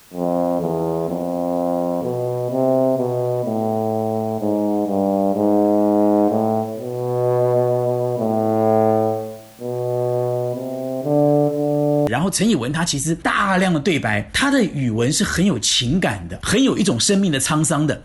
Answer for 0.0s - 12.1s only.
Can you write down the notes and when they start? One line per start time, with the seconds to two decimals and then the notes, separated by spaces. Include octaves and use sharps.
0.13 F2
0.61 E2
1.09 F2
2.03 B2
2.51 C3
2.97 B2
3.45 A2
4.40 G#2
4.87 G2
5.35 G#2
6.30 A2
6.76 B2
8.19 A2
9.61 B2
10.55 C3
11.03 D3
11.50 D3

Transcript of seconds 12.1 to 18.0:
然后陈以文他其实。大量的对白，他的语文是很有情感的，很有一种生命的沧桑的。